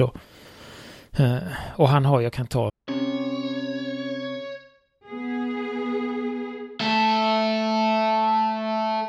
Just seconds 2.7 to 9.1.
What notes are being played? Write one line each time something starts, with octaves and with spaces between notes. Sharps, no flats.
C3 C#4 C#5
B3 G#4
A3 A4